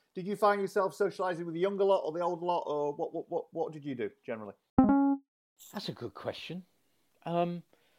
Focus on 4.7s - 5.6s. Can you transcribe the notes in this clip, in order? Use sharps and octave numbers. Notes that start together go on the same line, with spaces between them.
C4
G#3
C#4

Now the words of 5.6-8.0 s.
That's a good question. Um,